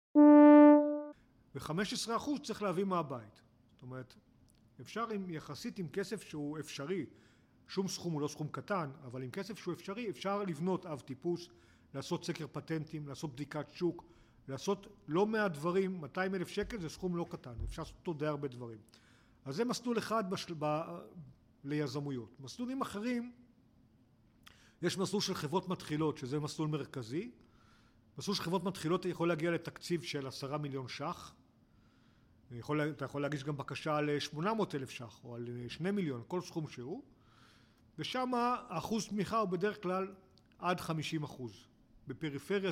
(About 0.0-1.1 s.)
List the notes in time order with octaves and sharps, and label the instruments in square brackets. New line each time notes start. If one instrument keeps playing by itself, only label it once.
[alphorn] D4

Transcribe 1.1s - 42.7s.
ו-15% צריך להביא מהבית. זאת אומרת, אפשר עם, יחסית עם כסף שהוא אפשרי, שום סכום הוא לא סכום קטן, אבל עם כסף שהוא אפשרי אפשר לבנות אב טיפוס, לעשות סקר פטנטים, לעשות בדיקת שוק, לעשות לא מעט דברים, 200 אלף שקל זה סכום לא קטן, אפשר לעשות אותו די הרבה דברים. אז זה מסלול אחד בשל... ב... ליזמויות. מסלולים אחרים, יש מסלול של חברות מתחילות, שזה מסלול מרכזי. מסלול של חברות מתחילות יכול להגיע לתקציב של עשרה מיליון ש"ח, יכול, אתה יכול להגיש גם בקשה ל-800 אלף ש"ח או על 2 מיליון, כל סכום שהוא, ושם האחוז תמיכה הוא בדרך כלל עד 50 אחוז. בפריפריה